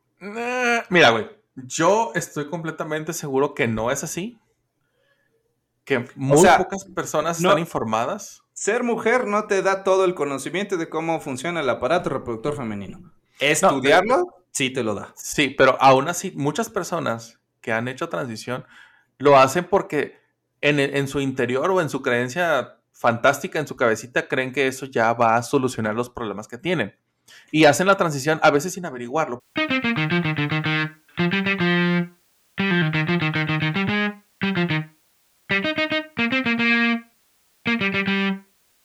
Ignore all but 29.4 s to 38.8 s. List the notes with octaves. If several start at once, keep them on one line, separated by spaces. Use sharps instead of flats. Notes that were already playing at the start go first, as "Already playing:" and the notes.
D#4
C4
A#3
D#3
F3
D#3
D3
D#3
D#3
F3
G3
G3
F3
G3
F3
D#3
D#3
F3
D#3
D#3
D#3
D#3
G3
G#3
G3
F3
D#3
G3
D#4
D#4
D#4
A#3
C4
A#3
A#3
A#3
G3
G3
G3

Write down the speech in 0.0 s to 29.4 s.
Eh, Mira, güey. Yo estoy completamente seguro que no es así. Que muy sea, pocas personas no- están informadas. Ser mujer no te da todo el conocimiento de cómo funciona el aparato reproductor femenino. Estudiarlo, sí te lo da. Sí, pero aún así, muchas personas que han hecho transición lo hacen porque en, en su interior o en su creencia fantástica, en su cabecita, creen que eso ya va a solucionar los problemas que tienen. Y hacen la transición a veces sin averiguarlo.